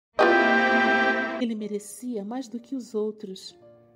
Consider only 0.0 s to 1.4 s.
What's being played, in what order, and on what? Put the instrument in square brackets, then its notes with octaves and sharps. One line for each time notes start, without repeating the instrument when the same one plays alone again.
[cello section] A#3 C4 E4 [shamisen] F4 B4 D#5 [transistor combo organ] G4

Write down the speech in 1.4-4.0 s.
ele merecia mais do que os outros.